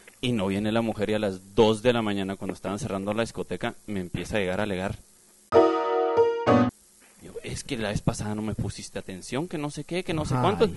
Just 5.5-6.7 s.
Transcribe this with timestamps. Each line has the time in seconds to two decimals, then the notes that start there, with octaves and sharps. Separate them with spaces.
5.52 E4 F#4 A#4 D5 E5 D#6
6.17 A#4
6.46 G2 A#2 B3 C#5 D5 D#6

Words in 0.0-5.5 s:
Y no viene la mujer y a las 2 de la mañana, cuando estaban cerrando la discoteca, me empieza a llegar a alegar.